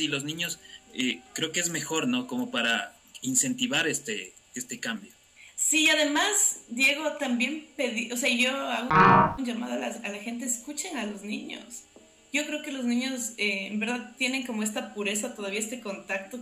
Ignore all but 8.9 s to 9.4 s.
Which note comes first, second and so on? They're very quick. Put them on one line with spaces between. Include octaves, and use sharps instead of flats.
D#3 F#3 G3 C3 G#2